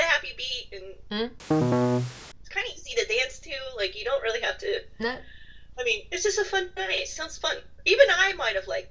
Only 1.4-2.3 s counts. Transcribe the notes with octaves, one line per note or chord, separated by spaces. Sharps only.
D#3
B2
B2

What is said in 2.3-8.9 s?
it's kind of easy to dance to. Like you don't really have to. no. I mean, it's just a fun night. It sounds fun. Even I might have liked